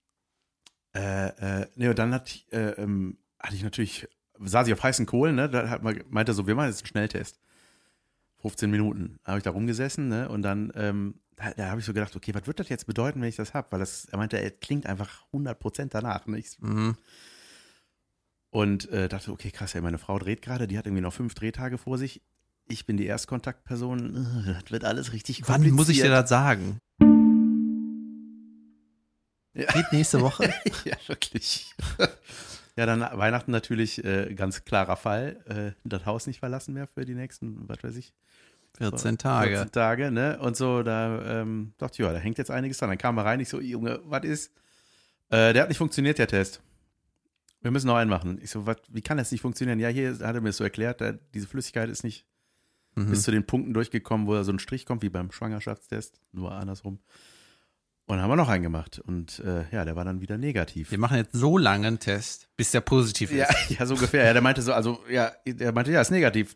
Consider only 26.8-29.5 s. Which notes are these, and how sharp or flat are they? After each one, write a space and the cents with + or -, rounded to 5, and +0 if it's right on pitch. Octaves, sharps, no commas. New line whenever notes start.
A3 +35 D4 +15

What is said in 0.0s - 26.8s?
äh, äh, nee, und dann hatte ich, äh, ähm, hatte ich natürlich, saß ich auf heißen Kohlen, ne? Da hat man, meinte er so, wir machen jetzt einen Schnelltest. 15 Minuten habe ich da rumgesessen, ne? Und dann, ähm, da, da habe ich so gedacht, okay, was wird das jetzt bedeuten, wenn ich das hab? Weil das, er meinte, es klingt einfach 100% danach. Ne? Ich, Mhm. und äh, dachte, okay, krass, ey, meine Frau dreht gerade, die hat irgendwie noch fünf Drehtage vor sich. Ich bin die Erstkontaktperson. Äh, Das wird alles richtig Wann muss ich dir das sagen?